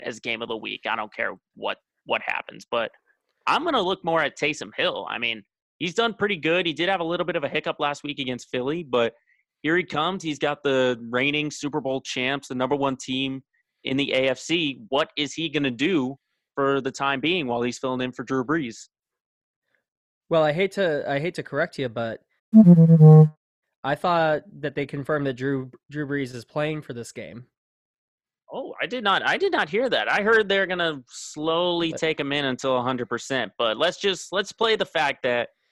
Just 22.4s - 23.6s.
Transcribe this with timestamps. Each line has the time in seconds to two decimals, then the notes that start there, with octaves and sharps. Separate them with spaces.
22.53 A3
22.65 F3
22.76 E3
22.87 E3
22.98 D#3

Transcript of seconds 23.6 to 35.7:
I thought that they confirmed that Drew Drew Brees is playing for this game. Oh, I did not. I did not hear that. I heard they're gonna slowly take him in until 100. percent But let's just let's play the fact that